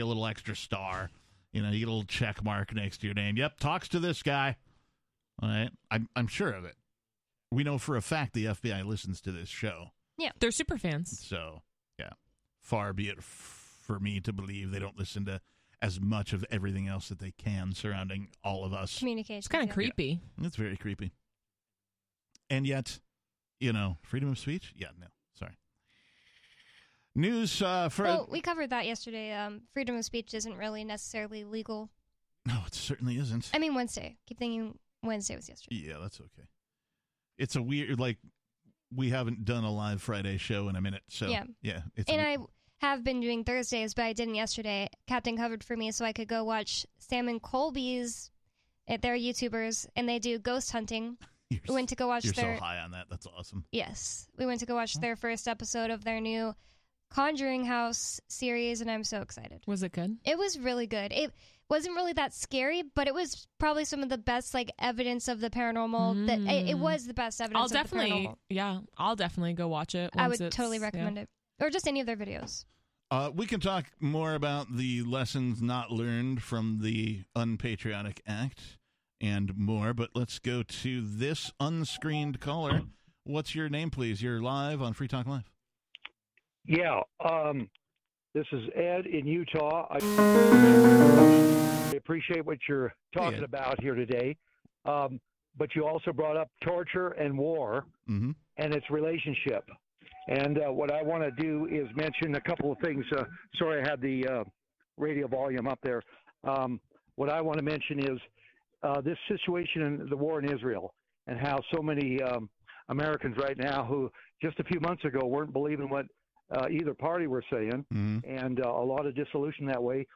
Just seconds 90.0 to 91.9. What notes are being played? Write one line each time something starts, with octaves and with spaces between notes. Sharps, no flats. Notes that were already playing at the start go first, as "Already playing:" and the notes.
Already playing: G#3
G#3
A#3
B2 B3
A#3
A#3
B2 B3
D3 D4
D#3 D#4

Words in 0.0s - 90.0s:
little extra star. You know, you get a little check mark next to your name. Yep, talks to this guy. All right, I'm I'm sure of it. We know for a fact the FBI listens to this show. Yeah, they're super fans. So, yeah, far be it f- for me to believe they don't listen to as much of everything else that they can surrounding all of us. Communication. It's kind of yeah. creepy. It's very creepy. And yet, you know, freedom of speech? Yeah, no, sorry. News uh, for. Well, we covered that yesterday. Um, freedom of speech isn't really necessarily legal. no, it certainly isn't. I mean, Wednesday. Keep thinking Wednesday was yesterday. Yeah, that's okay. It's a weird, like, we haven't done a live Friday show in a minute. So, Yeah. yeah it's And we- I have been doing Thursdays, but I didn't yesterday. Captain covered for me so I could go watch Sam and Colby's. eh, They're YouTubers, and they do ghost hunting. you're, We went to go watch you're their so high on that. That's awesome. yes. We went to go watch their first episode of their new Conjuring House series, and I'm so excited. Was it good? It was really good. It wasn't really that scary, but it was probably some of the best like evidence of the paranormal. That it, it was the best evidence. I'll of definitely, The paranormal. yeah, I'll definitely go watch it. I would it's- totally yeah. recommend it, or just any of their videos. Uh, we can talk more about the lessons not learned from the unpatriotic act and more, but let's go to this unscreened caller. What's your name, please? You're live on Free Talk Live. Yeah, um, this is Ed in Utah. I